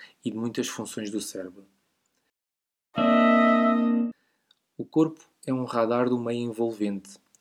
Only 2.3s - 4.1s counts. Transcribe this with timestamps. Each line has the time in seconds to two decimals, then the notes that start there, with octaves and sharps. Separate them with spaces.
2.98 A#3 C4 D4 D#5 E5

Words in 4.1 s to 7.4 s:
O corpo é um radar do meio envolvente.